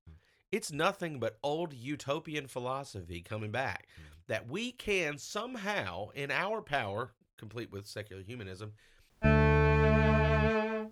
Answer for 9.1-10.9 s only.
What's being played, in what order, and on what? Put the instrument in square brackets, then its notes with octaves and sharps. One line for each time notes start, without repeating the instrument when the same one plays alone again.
[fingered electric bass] D2 [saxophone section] A3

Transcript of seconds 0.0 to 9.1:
Hmm. It's nothing but old utopian philosophy coming back hmm. that we can somehow, in our power, complete with secular humanism,